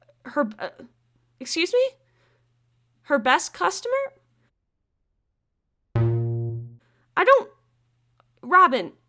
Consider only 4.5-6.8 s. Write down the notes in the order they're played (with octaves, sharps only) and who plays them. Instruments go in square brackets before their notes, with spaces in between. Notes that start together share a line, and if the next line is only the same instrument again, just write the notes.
[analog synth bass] A#2